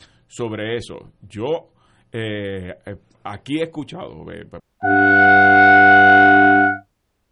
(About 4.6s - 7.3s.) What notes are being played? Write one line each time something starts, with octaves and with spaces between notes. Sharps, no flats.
G2 F5 F#5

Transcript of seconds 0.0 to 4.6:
sobre eso. Yo eh, aquí he escuchado,